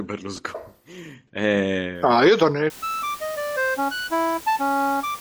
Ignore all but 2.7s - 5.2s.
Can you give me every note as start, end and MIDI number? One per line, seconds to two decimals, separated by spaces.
2.83 3.02 88
3.03 3.14 86
3.21 3.35 75
3.37 3.56 74
3.56 3.74 72
3.78 3.88 61
3.91 4.07 90
4.11 4.37 64
4.47 4.55 81
4.60 5.00 61
5.03 5.14 86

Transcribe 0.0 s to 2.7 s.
Berlusconi. Eh... ah, io tornerei